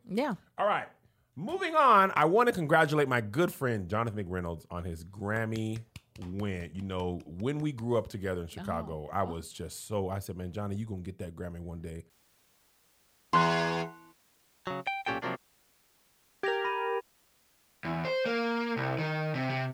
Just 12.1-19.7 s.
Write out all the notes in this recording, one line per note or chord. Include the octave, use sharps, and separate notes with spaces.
E2 C6 F#6
C#3 F#3
G5
B1 A#2 C#4 G4 A4 G5
C3 D#3 F3 F#3 A#3 D4
G4 A#4 G#6 A#6 F7
B5 A#6 D#7
E2
C5
A#3
C2
D#3
C3
C3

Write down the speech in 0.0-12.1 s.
Yeah, All right. Moving on, I want to congratulate my good friend Jonathan McReynolds on his Grammy win. You know, when we grew up together in uh-huh. Chicago, I uh-huh. was just so I said, Man, Johnny, you gonna get that Grammy one day.